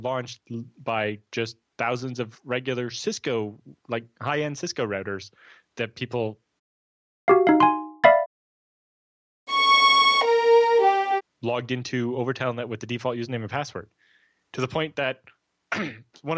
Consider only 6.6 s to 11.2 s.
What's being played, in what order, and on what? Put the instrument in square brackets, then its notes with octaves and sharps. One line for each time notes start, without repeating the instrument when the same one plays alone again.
[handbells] F#4 G4 F5
D#4 F5
G#5 C6
D5 E5 F5 B5 A6
[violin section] C#6
A#4
G4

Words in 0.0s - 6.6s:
launched by just thousands of regular Cisco, like high end Cisco routers that people